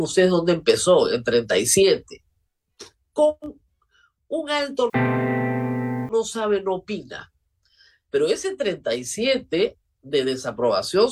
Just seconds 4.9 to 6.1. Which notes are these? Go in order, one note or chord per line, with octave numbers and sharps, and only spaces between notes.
B2 A3 C4 G4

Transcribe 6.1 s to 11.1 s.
no sabe, no opina. Pero ese 37 de desaprobación